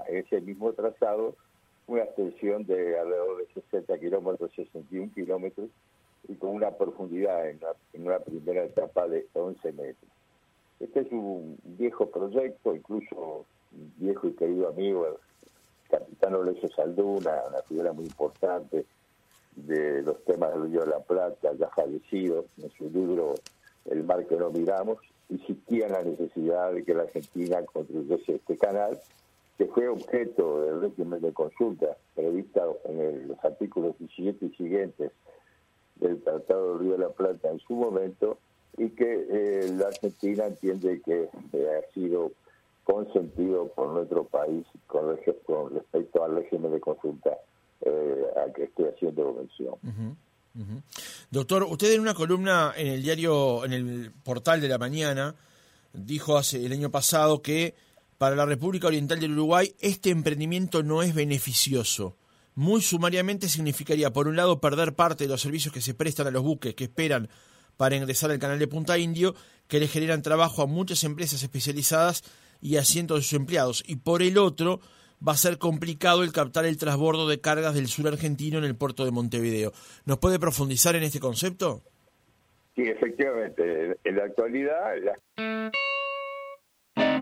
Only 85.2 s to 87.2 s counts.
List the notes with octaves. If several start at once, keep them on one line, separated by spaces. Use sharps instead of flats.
A3
C#5
D2 C4 D#4 D5 D#5 F#5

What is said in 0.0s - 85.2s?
ese mismo trazado, una extensión de alrededor de 60 kilómetros, 61 kilómetros, y con una profundidad en, una primera etapa de 11 metros. Este es un viejo proyecto, incluso viejo y querido amigo, el capitán Oleso Salduna, una figura muy importante de los temas del Río de la Plata, ya fallecido, en su libro El mar que no miramos, insistía en la necesidad de que la Argentina construyese este canal, que fue objeto del régimen de consulta previsto en los artículos 17 y siguientes del Tratado del Río de la Plata en su momento y que eh, la Argentina entiende que eh, ha sido consentido por nuestro país con, respecto al régimen de consulta eh, al que estoy haciendo mención. Doctor, usted en una columna en el diario, en el portal de la mañana, dijo hace el año pasado que para la República Oriental del Uruguay este emprendimiento no es beneficioso. Muy sumariamente significaría, por un lado, perder parte de los servicios que se prestan a los buques que esperan para ingresar al canal de Punta Indio, que le generan trabajo a muchas empresas especializadas y a cientos de sus empleados. Y por el otro, va a ser complicado el captar el transbordo de cargas del sur argentino en el puerto de Montevideo. ¿Nos puede profundizar en este concepto? Sí, efectivamente. En la actualidad, las